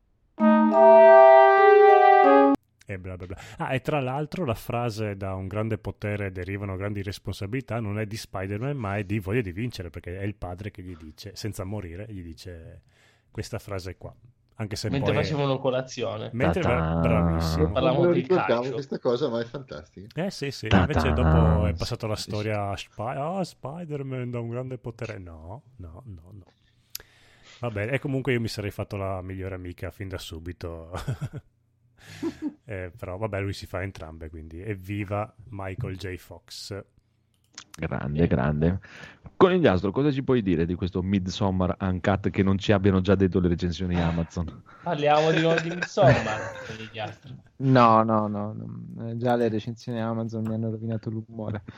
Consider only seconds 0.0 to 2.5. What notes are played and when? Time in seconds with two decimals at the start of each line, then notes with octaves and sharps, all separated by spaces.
0.40 A3 D#4
0.72 G4 E5 A#5
1.58 G#4
1.88 D#5 F#5
2.24 C#4 G#4 C#5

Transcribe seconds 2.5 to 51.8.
e bla bla bla. Ah, e tra l'altro la frase da un grande potere derivano grandi responsabilità non è di Spider-Man, ma è di voglia di vincere, perché è il padre che gli dice, senza morire, gli dice questa frase qua. Anche se Mentre poi... facevano colazione. Mentre Ta-ta. bravissimo. Parlavamo Non di calcio. questa cosa, ma è fantastica. Eh sì, sì, Ta-ta. invece dopo è passata la storia a Spi- ah, Spider-Man da un grande potere. No, no, no, no. Vabbè, e comunque io mi sarei fatto la migliore amica fin da subito. Eh, però vabbè, lui si fa entrambe, quindi evviva Michael J. Fox. Grande, grande. Conigliastro, cosa ci puoi dire di questo Midsommar Uncut che non ci abbiano già detto le recensioni Amazon? Parliamo di nuovo di Midsommar. con. No, no, no, no. Eh, già le recensioni Amazon mi hanno rovinato l'umore.